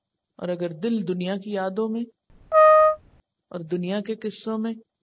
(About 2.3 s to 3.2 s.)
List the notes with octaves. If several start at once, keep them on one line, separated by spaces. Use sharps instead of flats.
D#5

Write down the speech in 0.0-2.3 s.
اور اگر دل دنیا کی یادوں میں